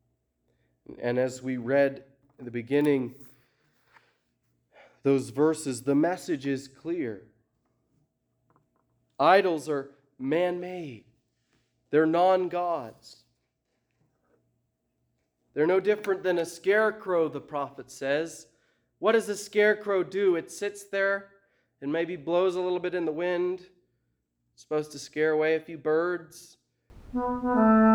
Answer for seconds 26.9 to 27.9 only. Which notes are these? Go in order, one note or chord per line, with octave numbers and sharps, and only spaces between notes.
B3
B3
A3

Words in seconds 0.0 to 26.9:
And as we read in the beginning, those verses, the message is clear. Idols are man made, they're non gods. They're no different than a scarecrow, the prophet says. What does a scarecrow do? It sits there and maybe blows a little bit in the wind. It's supposed to scare away a few birds,